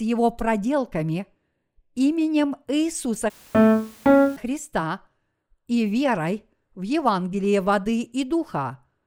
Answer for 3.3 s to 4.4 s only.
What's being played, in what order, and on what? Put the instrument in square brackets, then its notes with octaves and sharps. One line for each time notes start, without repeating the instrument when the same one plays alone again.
[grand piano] A3
C#4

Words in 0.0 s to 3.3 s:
его проделками именем Иисуса